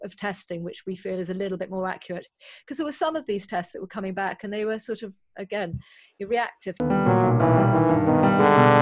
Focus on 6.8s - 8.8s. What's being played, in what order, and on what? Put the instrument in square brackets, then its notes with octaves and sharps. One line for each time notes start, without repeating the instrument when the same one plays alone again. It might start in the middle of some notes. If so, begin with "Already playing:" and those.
Already playing: [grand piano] D#2 D3 B3
G3
[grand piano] A#2 [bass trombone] F#3
[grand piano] B1
[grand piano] B1 [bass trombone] E3
[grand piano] G3
[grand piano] D#3 [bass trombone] E3
[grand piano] G2
[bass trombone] D#3 [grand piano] B3
[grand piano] G3
[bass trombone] D3 [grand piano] G#3
[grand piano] B2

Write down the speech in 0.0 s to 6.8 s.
of testing, which we feel is a little bit more accurate. Because there were some of these tests that were coming back and they were sort of, again, reactive